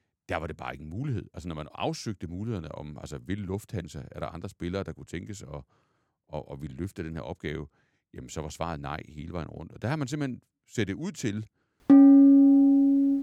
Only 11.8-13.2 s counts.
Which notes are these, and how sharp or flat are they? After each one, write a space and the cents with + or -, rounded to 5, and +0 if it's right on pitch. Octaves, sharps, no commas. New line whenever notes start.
C#4 +0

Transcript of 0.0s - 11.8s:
der var det bare ikke en mulighed. Altså når man afsøgte mulighederne om, altså vil Lufthansa, er der andre spillere, der kunne tænkes at, og, og ville løfte den her opgave, jamen så var svaret nej hele vejen rundt. Og der har man simpelthen set det ud til,